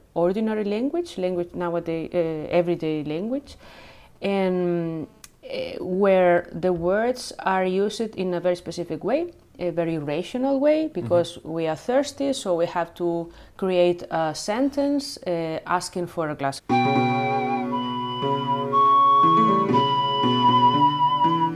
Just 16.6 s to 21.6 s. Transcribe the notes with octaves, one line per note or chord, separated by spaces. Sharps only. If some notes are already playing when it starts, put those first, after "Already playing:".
B2 G5
C#3
B2
B5
C#3
C#6
E3
A3
G3
B2
C#3 B5
B2
B2
D3
E3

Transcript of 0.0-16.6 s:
ordinary language, language nowadays, uh, everyday language, and where the words are used in a very specific way, a very rational way, because we are thirsty, so we have to create a sentence uh, asking for a glass